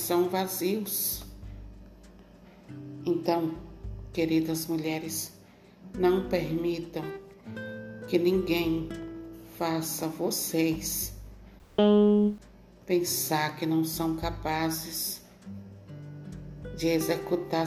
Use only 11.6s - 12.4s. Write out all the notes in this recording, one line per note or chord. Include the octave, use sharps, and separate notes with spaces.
G#3